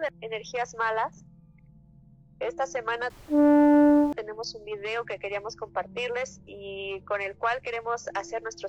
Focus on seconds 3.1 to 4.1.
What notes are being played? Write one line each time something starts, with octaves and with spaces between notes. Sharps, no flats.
D4